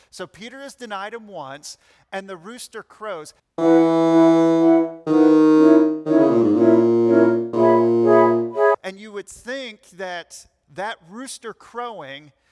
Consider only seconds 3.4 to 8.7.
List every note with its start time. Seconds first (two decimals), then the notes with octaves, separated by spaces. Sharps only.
3.58 E3 E4 B4 F#5
4.08 E4 B4 F#5
4.57 E4 B4 F#5
5.07 D#3 E4 B4 F#5
5.56 C#4 E4 A#4 C#5
6.06 D#3 C#4 E4 A#4 C#5
6.18 C#3
6.30 A#2
6.42 G#2
6.54 A#2 C#4 E4 A#4 C#5
7.04 C#4 E4 A#4 C#5
7.53 A#2 G#4 C#5 E5 B5
8.02 G#4 C#5 E5 B5
8.52 G#4 C#5 E5 B5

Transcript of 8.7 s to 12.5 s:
And you would think that that rooster crowing